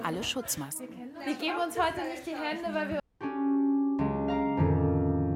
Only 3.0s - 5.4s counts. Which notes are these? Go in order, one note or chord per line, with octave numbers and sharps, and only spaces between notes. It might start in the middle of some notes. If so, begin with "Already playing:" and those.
C#4 D4 F#4 G4
C#2 F#3 G#3
F5 A#5 D6
F2 A2 D3 D#3 C#4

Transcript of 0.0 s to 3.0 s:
alle Schutzmasken. Wir geben uns heute nicht die Hände, weil wir